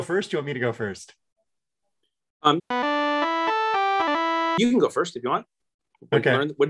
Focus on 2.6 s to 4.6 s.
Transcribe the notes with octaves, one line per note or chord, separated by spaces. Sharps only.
B3
D4
E4
A4
G4
E4
D4
E4